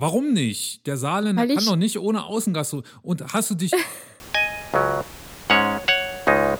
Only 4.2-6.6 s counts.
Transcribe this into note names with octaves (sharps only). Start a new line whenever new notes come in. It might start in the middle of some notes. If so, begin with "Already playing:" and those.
D#5 G#5
C#2 C#3 F#3 C#4
G#2 G#3 C#4 C#5 F#5
C#5 F#5
C#2 C#3 G#3 D#4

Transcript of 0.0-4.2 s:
Warum nicht? Der Saarländer kann doch nicht ohne Außengastronomie. Und hast du dich,